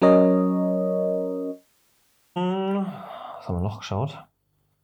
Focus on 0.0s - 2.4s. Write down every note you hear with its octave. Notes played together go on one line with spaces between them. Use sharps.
F#3 C#4 A#4 C#5 D#5